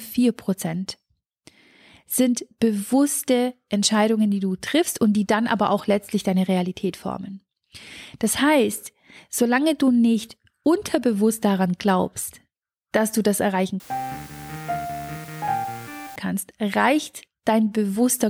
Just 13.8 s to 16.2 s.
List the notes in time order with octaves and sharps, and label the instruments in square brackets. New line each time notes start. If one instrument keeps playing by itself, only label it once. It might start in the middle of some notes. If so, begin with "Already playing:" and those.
[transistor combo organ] C3 [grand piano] G5
[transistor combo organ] D2
D2
D#3
[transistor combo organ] D2 [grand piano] F5
[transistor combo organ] D2
D#3
D#3
[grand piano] G#5
[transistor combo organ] A#2 [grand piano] G5
[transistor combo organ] A#2
D4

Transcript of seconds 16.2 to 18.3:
kannst, reicht dein bewusster